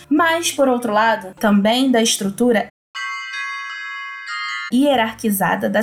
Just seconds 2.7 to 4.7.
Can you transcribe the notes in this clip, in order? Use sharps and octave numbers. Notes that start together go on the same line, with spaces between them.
C#6 E6 G6 B6 C7 F#7
G#6 B6 C7 D#7
E6
D#6 F6 A#6 C7
A6 B6 C7 F#7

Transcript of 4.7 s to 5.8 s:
hierarquizada da